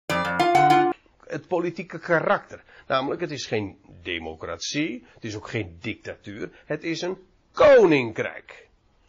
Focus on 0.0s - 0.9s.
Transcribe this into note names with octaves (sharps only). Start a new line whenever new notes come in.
F2 D5
F2
F4 F5
D3 F#5
F4 F#5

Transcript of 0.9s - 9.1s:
het politieke karakter. Namelijk, het is geen democratie. Het is ook geen dictatuur. Het is een koninkrijk.